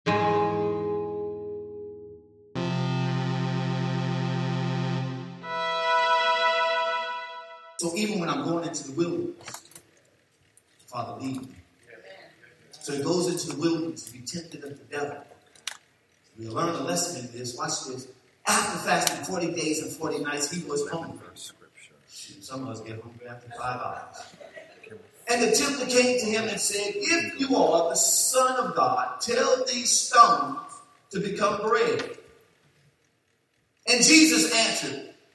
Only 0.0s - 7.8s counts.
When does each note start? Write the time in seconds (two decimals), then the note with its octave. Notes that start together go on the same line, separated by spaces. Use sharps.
0.06 E2 G#2 G#3
2.56 C3 F3
5.46 B4 E5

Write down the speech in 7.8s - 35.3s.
So even when I'm going into the wilderness, Father, lead me. So he goes into the wilderness to be tempted of the devil. We learn a lesson in this. Watch this. After fasting 40 days and 40 nights, he was hungry. Scripture. Some of us get hungry after five hours. And the tempter came to him and said, If you are the Son of God, tell these stones to become bread. And Jesus answered,